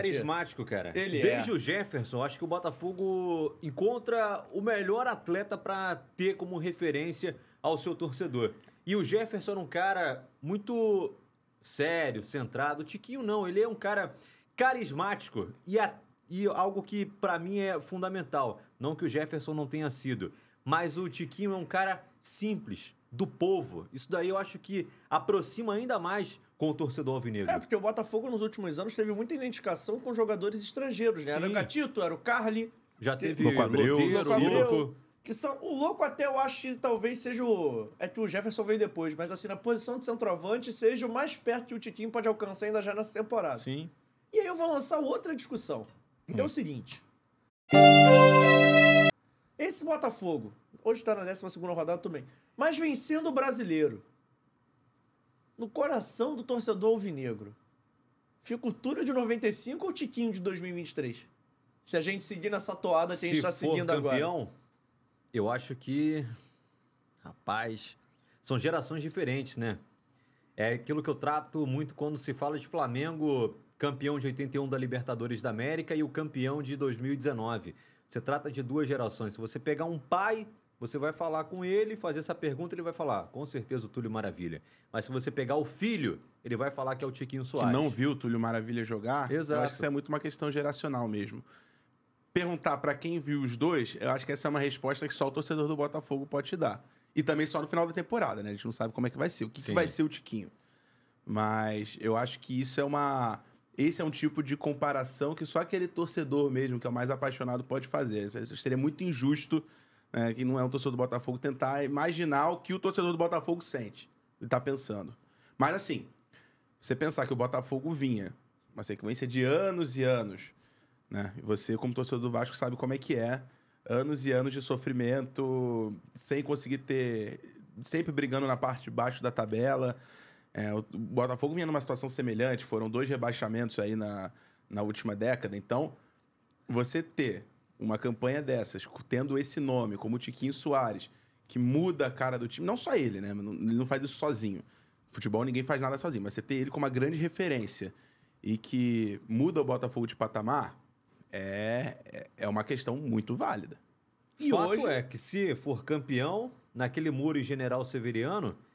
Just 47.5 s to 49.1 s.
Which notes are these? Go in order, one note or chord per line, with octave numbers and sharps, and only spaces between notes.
D3 G3 D4 G4 D5 F5
C5
E5